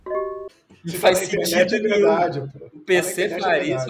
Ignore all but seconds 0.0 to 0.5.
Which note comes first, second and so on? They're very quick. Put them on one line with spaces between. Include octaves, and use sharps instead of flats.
F#4 D#5 G4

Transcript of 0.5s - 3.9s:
se faz sentido é verdade. O PC é Farias verdade.